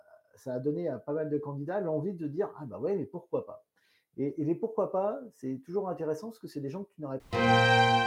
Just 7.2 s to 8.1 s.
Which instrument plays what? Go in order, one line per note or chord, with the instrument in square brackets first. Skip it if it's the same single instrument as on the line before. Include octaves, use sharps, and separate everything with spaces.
[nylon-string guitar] A#2 A#3 [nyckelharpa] A#4 C5 [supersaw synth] G5